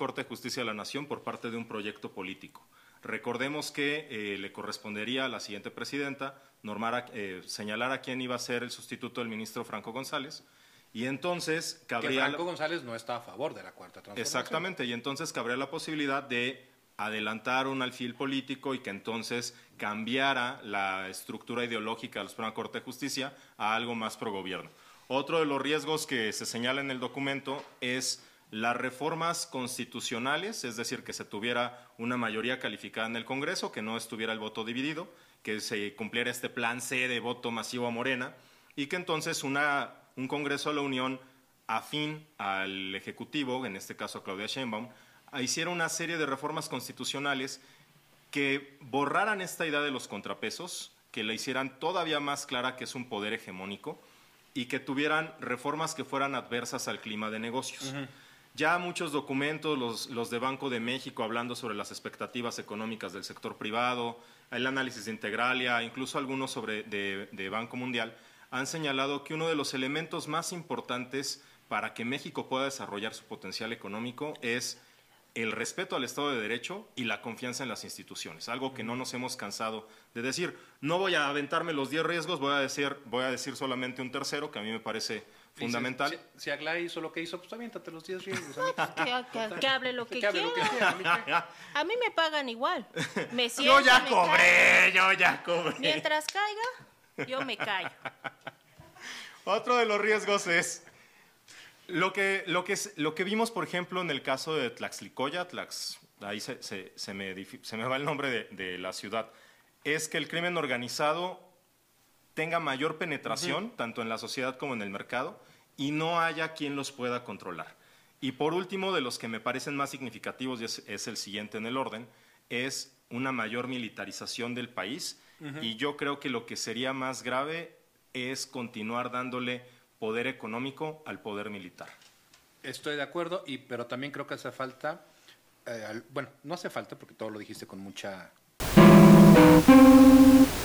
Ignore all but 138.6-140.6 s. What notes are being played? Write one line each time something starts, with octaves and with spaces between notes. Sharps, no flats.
E3 G3 G#3 E4 F4 C#5
E2 D#4 B4 D#5
C4 C#4 C5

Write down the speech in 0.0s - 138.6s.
Corte de Justicia de la Nación por parte de un proyecto político. Recordemos que eh, le correspondería a la siguiente presidenta normar a- eh, señalar a quién iba a ser el sustituto del ministro Franco González y entonces Que cabría Franco González no está a favor de la cuarta transformación. Exactamente, y entonces cabría la posibilidad de adelantar un alfil político y que entonces cambiara la estructura ideológica de la Suprema Corte de Justicia a algo más pro gobierno. Otro de los riesgos que se señala en el documento es las reformas constitucionales, es decir, que se tuviera una mayoría calificada en el Congreso, que no estuviera el voto dividido, que se cumpliera este plan C de voto masivo a Morena y que entonces una, un Congreso de la Unión afín al Ejecutivo, en este caso a Claudia Sheinbaum, hiciera una serie de reformas constitucionales que borraran esta idea de los contrapesos, que la hicieran todavía más clara que es un poder hegemónico y que tuvieran reformas que fueran adversas al clima de negocios. Ya muchos documentos, los, los de Banco de México, hablando sobre las expectativas económicas del sector privado, el análisis de Integralia, incluso algunos sobre de, de Banco Mundial, han señalado que uno de los elementos más importantes para que México pueda desarrollar su potencial económico es el respeto al Estado de Derecho y la confianza en las instituciones, algo que no nos hemos cansado de decir. No voy a aventarme los 10 riesgos, voy a decir, voy a decir solamente un tercero que a mí me parece fundamental. Si, si Aglai hizo lo que hizo, pues aviéntate los 10 riesgos. a mí. Que, que- que hable lo que, Que hable lo que quiera. a mí qué. A mí me pagan igual. Me Yo ya me cobré, yo ya cobré. Mientras caiga, yo me callo. Otro de los riesgos es lo que, lo que, es- lo que vimos, por ejemplo, en el caso de Tlaxlicoya, Tlax, ahí se, se- se me, se me va el nombre de, de la ciudad, es que el crimen organizado tenga mayor penetración, tanto en la sociedad como en el mercado, y no haya quien los pueda controlar. Y por último, de los que me parecen más significativos, y es, es el siguiente en el orden, es una mayor militarización del país. Y yo creo que lo que sería más grave es continuar dándole poder económico al poder militar. Estoy de acuerdo, y, pero también creo que hace falta, eh, al- bueno, no hace falta porque todo lo dijiste con mucha,